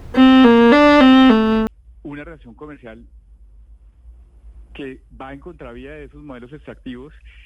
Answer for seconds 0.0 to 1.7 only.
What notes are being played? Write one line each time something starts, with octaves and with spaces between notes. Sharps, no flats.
C4
A#3
D4
C4
A3